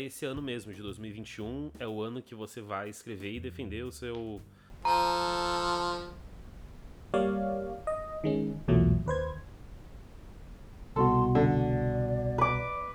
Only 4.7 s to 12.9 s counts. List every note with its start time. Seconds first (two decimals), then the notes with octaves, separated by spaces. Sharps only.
4.85 F3 A4 A#5
7.14 G3 A#3 C#5 D5 F5
7.87 D#5
8.24 D#3 G#3 C#4
8.68 B1 E2 A#2 F#3 A3
9.06 D#2 B4 C5 G#6
10.96 C2 B2 F#4 A4 C6
11.35 D3 D5
12.38 B4 D6